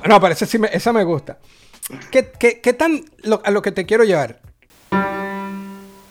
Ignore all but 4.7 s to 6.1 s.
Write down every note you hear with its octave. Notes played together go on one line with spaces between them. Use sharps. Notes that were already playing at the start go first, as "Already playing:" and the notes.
G3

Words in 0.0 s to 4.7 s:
No, pero sí me- esa me gusta. ¿Qué, qué- qué tan lo- a lo que te quiero llevar?